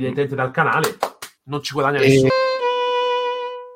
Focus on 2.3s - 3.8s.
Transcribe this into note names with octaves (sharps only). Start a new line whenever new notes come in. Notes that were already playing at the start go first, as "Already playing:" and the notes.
Already playing: C5
B4